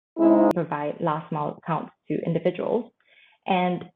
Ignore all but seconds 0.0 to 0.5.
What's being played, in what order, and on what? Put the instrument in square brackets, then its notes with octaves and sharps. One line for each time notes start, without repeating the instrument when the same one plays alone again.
[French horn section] C#3 G#3 C4 D#4 E4